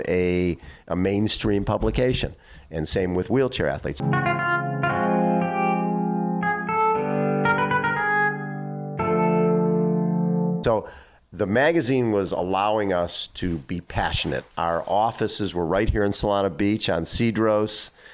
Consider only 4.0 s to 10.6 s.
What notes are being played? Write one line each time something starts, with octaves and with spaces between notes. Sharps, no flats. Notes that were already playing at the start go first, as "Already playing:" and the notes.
Already playing: C#3 E3 G#3 C4
F#4
F4
F4
F4
F3 G#3 C4 F#4
G4
G#4
A4
D3 G3 B3
A#4
B4
B4
A#4
G#4
D3 F3 A3 A4